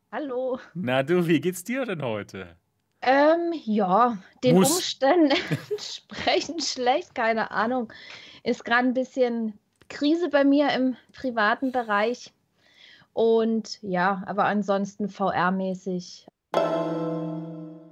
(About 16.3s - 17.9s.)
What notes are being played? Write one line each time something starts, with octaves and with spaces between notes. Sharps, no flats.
E3 F3 D#4 E5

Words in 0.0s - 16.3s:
Hallo. Na du, wie geht's dir denn heute? Ähm, ja, den Muss. Umständen entsprechend schlecht, keine Ahnung. Ist gerade ein bisschen Krise bei mir im privaten Bereich. Und ja, aber ansonsten VR-mäßig